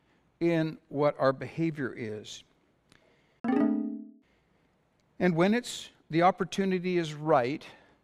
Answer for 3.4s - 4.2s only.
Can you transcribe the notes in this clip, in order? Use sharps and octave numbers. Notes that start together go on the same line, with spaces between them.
A3 A#3 C4 D4 G#4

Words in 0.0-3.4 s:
in what our behavior is.